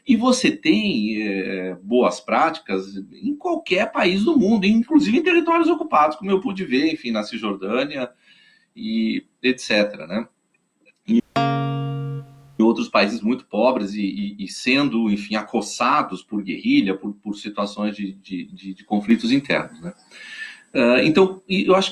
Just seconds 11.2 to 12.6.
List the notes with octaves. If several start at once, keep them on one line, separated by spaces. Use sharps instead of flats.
C#3 A#3